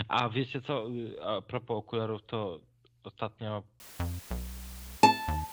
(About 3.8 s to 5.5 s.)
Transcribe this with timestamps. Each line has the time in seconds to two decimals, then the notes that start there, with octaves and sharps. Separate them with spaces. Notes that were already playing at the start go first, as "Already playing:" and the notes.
4.00 F2
4.31 B1
5.03 A5
5.28 D#2